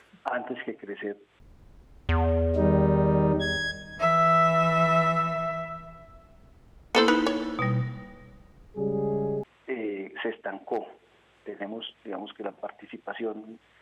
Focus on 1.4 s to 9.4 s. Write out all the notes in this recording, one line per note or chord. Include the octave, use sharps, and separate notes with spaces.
E2
D#3 G3 D#4
G#6
E3 E5
A#3 B3 E4 A4 C5
D#4 B4
C#5
B2 G3
C#3 G3 G#3 G#4